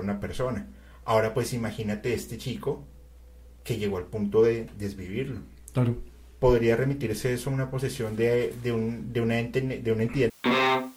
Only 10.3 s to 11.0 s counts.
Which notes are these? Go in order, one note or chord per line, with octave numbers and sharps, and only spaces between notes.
B2
C3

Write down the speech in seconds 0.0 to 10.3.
una persona. Ahora pues imagínate este chico que llegó al punto de desvivirlo. Claro. ¿Podría remitirse eso a una posesión de, de, un, de, una, ente, de una entidad